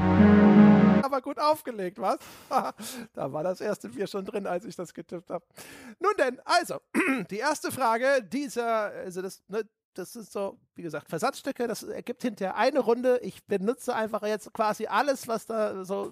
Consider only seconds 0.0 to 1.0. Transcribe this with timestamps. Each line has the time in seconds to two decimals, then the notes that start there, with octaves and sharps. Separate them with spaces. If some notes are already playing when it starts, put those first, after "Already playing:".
Already playing: F#2 D#3 F#3
0.18 G#3
0.55 G#3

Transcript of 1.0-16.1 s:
aber gut aufgelegt, was? da war das erste Bier schon drin, als ich das getippt habe. Nun denn, also, die erste Frage dieser, also das, ne, das ist so, wie gesagt, Versatzstücke, das ergibt hinterher eine Runde. Ich benutze einfach jetzt quasi alles, was da so